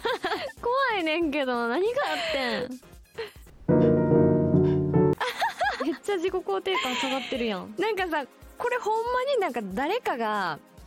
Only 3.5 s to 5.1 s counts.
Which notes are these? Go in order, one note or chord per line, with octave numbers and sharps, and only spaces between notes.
F#2 D3 F3 A#3 D#4 B4
A#4
A#4
F#2 D3 F3 A#3 D#4 A#4
F#2 D3 F#3
D3 F#3 A4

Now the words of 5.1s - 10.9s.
めっちゃ自己肯定感下がってるやん、なんかさこれほんまになんか誰かが